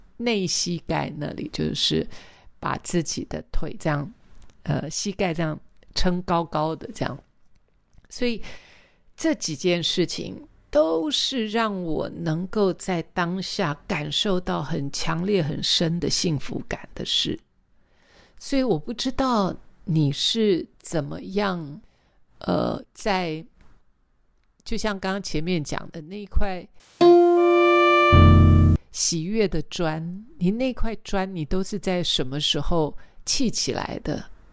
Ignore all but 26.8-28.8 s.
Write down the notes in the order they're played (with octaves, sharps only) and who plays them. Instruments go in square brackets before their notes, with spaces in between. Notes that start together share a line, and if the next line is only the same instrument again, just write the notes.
[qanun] F4
[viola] D5
[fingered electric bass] F1 [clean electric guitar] B2 D#3 A3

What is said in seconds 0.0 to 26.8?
内膝盖那里，就是把自己的腿这样呃膝盖这样撑高高的这样，所以这几件事情。都是让我能够在当下感受到很强烈、很深的幸福感的事，所以我不知道你是怎么样，呃，在就像刚刚前面讲的那块